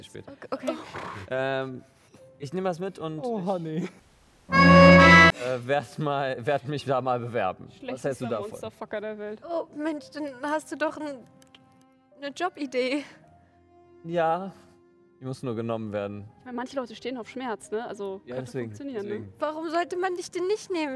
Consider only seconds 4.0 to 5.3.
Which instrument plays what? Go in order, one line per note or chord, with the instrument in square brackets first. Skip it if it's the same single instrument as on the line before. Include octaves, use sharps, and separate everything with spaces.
[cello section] F2 C#4 [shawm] C#5
[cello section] E3 [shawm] E4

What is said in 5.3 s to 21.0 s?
äh, werd, mal, werd mich da mal bewerben. Was hältst du Schlechtester davon? Monsterfucker der Welt. Oh, Mensch, dann hast du doch ein, eine Jobidee. Ja, die muss nur genommen werden. Ich meine, manche Leute stehen auf Schmerz, ne? Also Ja, könnte deswegen. funktionieren, deswegen. ne? Warum sollte man dich denn nicht nehmen?